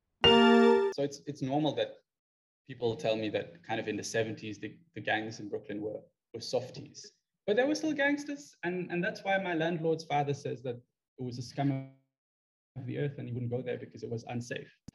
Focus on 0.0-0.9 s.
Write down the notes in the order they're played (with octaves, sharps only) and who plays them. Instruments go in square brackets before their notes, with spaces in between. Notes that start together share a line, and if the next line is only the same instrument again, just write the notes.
[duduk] A#3 [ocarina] G4 [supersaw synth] A#4 A5 A6 [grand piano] F7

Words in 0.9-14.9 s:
So it's, it's normal that people tell me that kind of in the 70s, the, the gangs in Brooklyn were, were softies. But there were still gangsters, and, and that's why my landlord's father says that it was a scum of the earth and he wouldn't go there because it was unsafe.